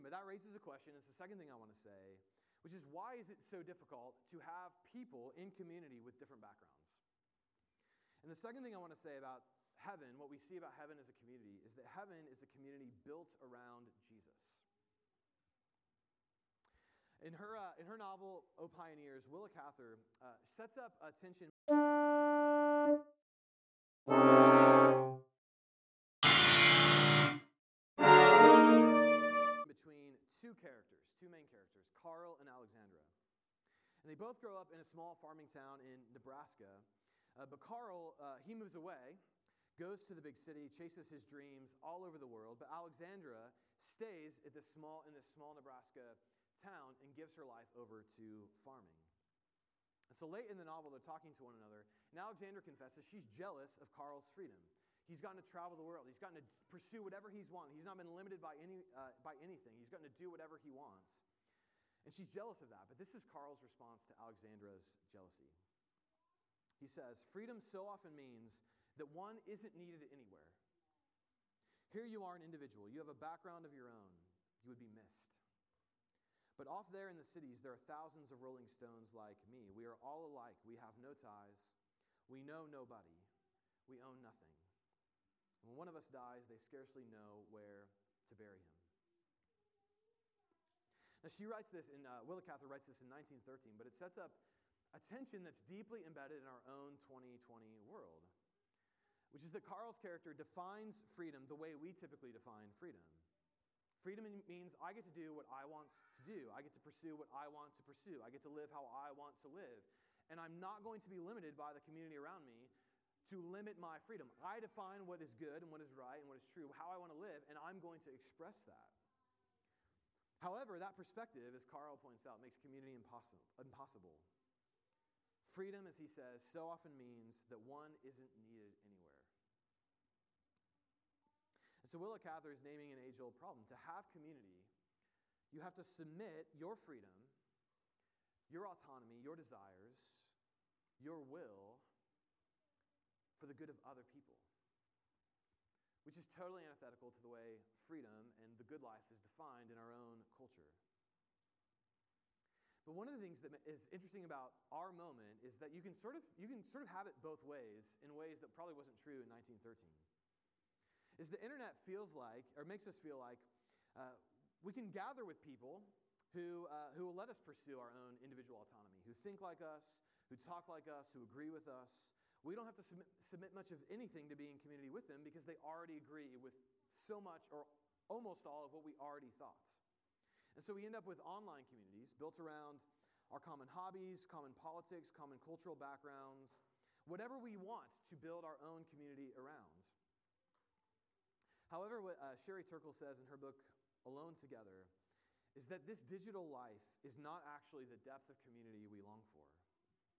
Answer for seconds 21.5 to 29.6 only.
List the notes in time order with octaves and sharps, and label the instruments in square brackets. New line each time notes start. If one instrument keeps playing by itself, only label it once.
[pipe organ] D4
[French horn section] C3 [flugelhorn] C#4 [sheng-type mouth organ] D#4 A4
[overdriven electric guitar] D3 F4
[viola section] D3 F#3 D4 G#4 F5 A#5
A#3 D#4
D5